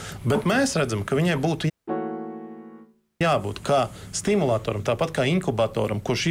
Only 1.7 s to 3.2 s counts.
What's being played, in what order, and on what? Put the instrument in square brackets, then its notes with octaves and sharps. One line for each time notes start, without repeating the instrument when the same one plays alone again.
[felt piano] E3 A3 A#3 F#4 C#5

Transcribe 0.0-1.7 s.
Bet mēs redzam, ka viņai būtu